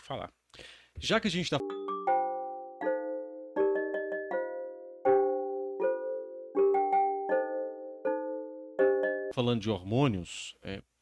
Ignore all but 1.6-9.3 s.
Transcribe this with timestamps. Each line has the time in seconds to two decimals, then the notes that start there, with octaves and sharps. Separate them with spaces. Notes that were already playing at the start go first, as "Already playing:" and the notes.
Already playing: D4 G4 A#4
1.70 D#6
1.88 D6
2.07 F4 C5 G5
2.81 D#4 A4 C5 F5
3.56 D#4 G4 A#4 D5
3.75 D#5
3.94 D#5
4.12 D#5
4.31 F4 C5 F5
5.05 D4 G4 C5 G5
5.80 F4 A4 C5
6.55 D4 G4 A#4
6.74 G5
6.93 G5
7.29 D#4 A4 C5 D#5
8.05 D#4 A4 C5
8.79 D4 G4 C5 D#5
9.03 D#5